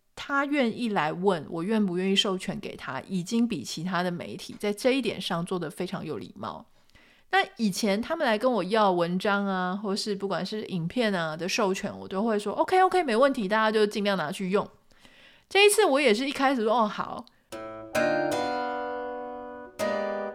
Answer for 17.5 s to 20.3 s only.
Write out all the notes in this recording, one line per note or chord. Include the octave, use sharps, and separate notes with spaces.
A2
D3 A#3 D#4 F4 G5
B3 D4 F#4 F5
G#3 A#3 B3 G4 D5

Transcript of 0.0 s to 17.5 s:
他愿意来问我愿不愿意授权给他，已经比其他的媒体在这一点上做得非常有礼貌。那以前他们来跟我要文章啊，或是不管是影片啊的授权，我都会说 OK OK 没问题，大家就尽量拿去用。这一次我也是一开始说哦好，